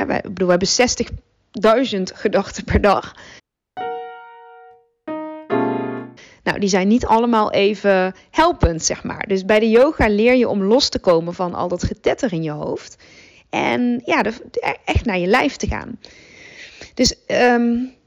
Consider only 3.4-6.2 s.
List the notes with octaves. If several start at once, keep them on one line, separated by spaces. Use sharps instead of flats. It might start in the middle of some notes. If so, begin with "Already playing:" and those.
A#4 F#5
D#4
B2 G3 A3 C#4 F4 G#4